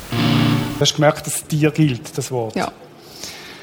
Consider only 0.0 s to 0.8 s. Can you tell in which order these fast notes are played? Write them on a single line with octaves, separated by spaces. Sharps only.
A#2 E3 D3